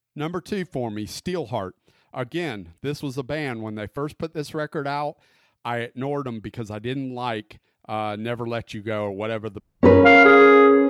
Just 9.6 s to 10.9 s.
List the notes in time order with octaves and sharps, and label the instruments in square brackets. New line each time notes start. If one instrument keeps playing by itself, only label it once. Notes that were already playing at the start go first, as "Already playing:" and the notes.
[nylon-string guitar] C#4 A#4 B4
[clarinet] F5
G#4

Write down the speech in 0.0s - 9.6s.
Number two for me, Steelheart. Again, this was a band when they first put this record out. I ignored them because I didn't like uh, Never Let You Go or whatever the